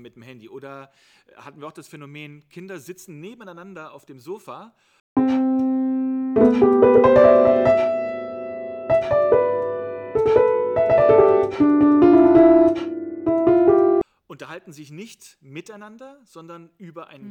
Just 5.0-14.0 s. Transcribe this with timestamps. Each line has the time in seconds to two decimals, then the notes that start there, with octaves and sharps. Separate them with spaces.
5.17 C4
6.36 A3
6.41 B3
6.62 G4
6.82 B4
6.95 B4
7.04 C5
7.16 D5
7.24 E5
7.45 E5
7.65 E5
8.90 E5
9.11 D5
9.32 B4
10.15 A4
10.26 A4
10.36 B4
10.76 E5
10.90 E5
10.98 D5
11.09 A4
11.18 G4
11.60 D4
11.81 D4
12.02 F4
12.13 E4
12.24 D4
12.35 E4
13.26 E4
13.47 F4
13.68 G4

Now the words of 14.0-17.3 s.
unterhalten sich nicht miteinander, sondern über einen mhm.